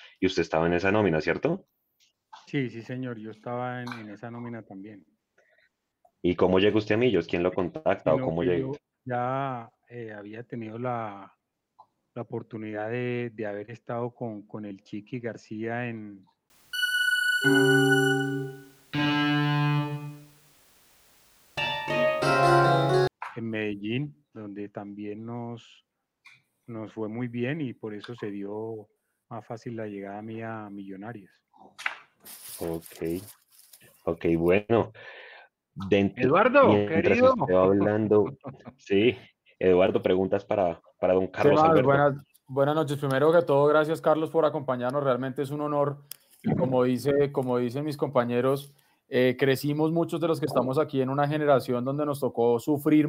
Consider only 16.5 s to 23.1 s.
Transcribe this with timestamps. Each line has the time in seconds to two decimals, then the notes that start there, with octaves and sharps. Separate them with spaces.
16.73 F#6
17.44 C#3 G4
18.95 D3 D4
21.57 D5 A5 A#5
21.88 C#5 D#5 G#5
22.22 C#3 G4 A#4 C5 E5 F5
22.43 F4 A#4 F#5
22.64 E3
22.89 F#4 G#4